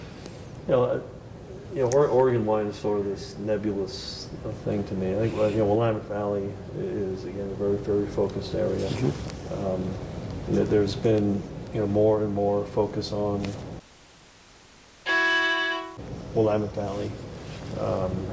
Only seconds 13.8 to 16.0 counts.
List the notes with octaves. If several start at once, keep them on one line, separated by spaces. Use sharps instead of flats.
E4 F#4 G#6